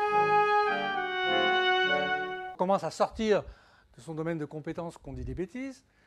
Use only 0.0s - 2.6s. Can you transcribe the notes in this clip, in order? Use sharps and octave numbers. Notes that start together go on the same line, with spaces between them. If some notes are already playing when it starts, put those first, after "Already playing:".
Already playing: G#4 G#5
G#2 D#3 F#3
D3 G3 A#3 G4 G5
F#4 F#5
A2 F3 G#3 C4 F4
F#2 D3 F#3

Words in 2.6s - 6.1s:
commence à sortir de son domaine de compétences qu'on dit des bêtises.